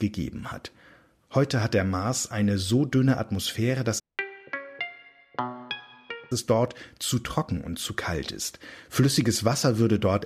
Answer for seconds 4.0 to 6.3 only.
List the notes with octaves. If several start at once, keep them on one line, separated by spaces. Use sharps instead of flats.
G4
C#4
F5
B2
G#5
A#4